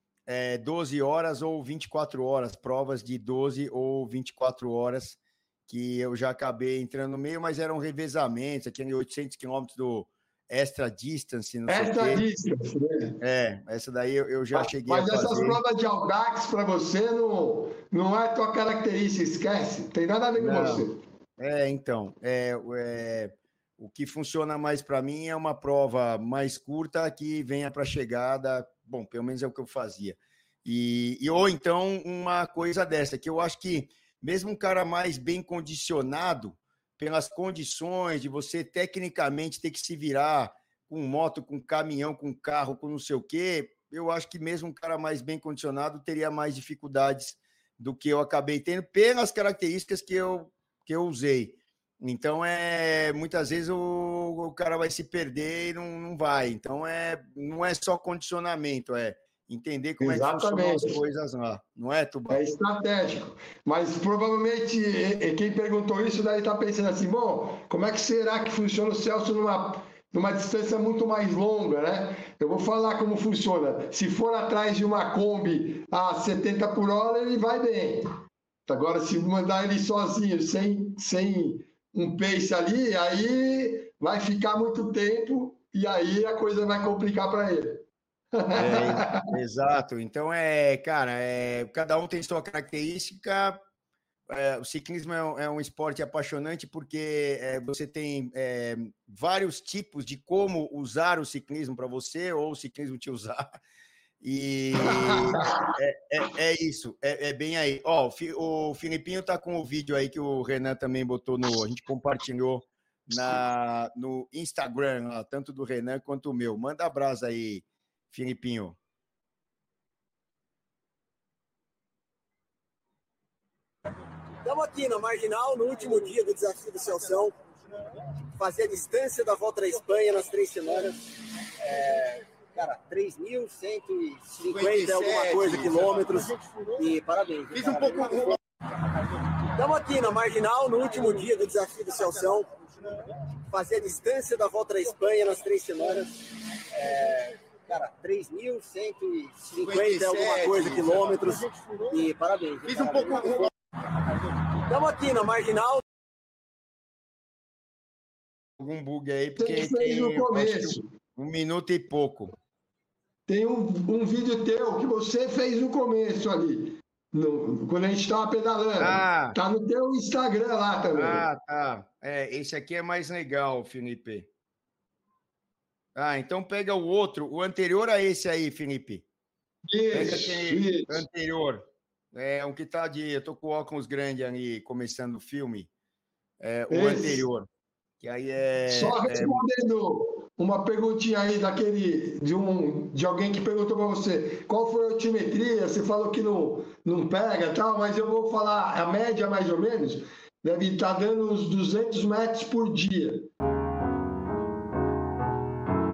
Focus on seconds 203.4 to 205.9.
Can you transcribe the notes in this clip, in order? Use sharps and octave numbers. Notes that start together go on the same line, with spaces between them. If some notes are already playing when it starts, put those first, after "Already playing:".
Already playing: D#2 C#3 G#3 D#4
F#2 C#3 F#3 B3
A2 G#3 D#4
E2 C#3 G#3 D#4 F#4
B2 G#3 D#4
F#2 E3 A3 E4